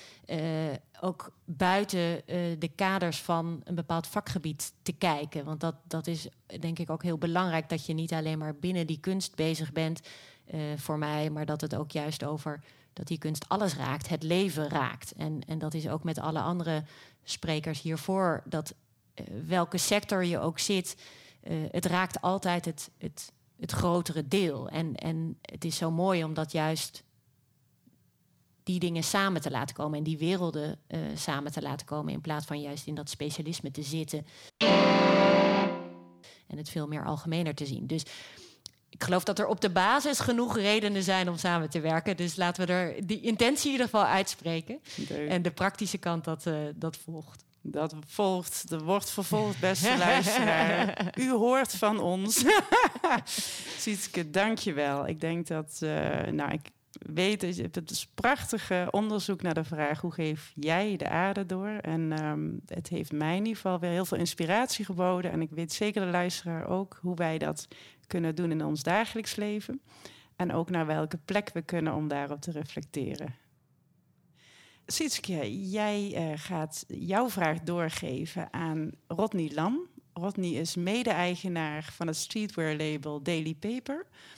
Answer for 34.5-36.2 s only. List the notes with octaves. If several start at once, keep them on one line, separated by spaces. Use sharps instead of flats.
F3 G3 A3 C4 D4 E4